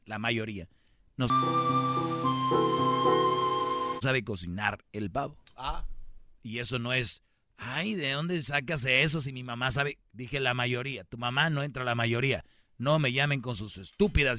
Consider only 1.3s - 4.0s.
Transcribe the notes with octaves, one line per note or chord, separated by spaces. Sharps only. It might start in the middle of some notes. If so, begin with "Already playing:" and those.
Already playing: C3 D6
E3 B3
C3
E3 B3
C3 C6
E3 B3 F#4 A4
C3
E3 B3 F#4 A4